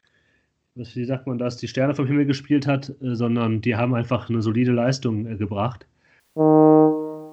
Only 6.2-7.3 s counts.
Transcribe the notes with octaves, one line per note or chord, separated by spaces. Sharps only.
D#3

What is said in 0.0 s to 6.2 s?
was, wie sagt man das, die Sterne vom Himmel gespielt hat, äh, sondern die haben einfach eine solide Leistung äh, gebracht,